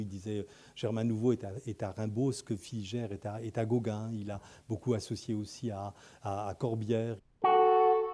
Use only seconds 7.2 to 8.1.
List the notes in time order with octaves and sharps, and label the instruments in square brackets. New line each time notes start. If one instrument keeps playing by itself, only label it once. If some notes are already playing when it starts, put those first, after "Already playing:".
[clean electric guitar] F#4 [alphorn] A4